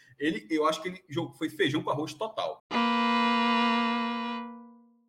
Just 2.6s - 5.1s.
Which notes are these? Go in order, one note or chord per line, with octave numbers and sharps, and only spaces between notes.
A#3 B4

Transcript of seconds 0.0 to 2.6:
Ele, eu acho que ele jogo, foi feijão com arroz total.